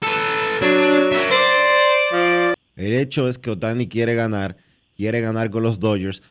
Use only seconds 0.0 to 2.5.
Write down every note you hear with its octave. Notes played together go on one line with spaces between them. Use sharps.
A4 B4
F#3 D4
A#4 E5
C5 D5
F3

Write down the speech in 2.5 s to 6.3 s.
El hecho es que Otani quiere ganar, quiere ganar con los Dodgers.